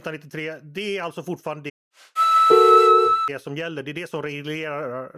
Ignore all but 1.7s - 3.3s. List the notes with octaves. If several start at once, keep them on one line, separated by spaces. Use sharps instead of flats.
E6
F#4 A4 A#4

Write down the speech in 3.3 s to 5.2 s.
det som gäller. Det är det som reglerar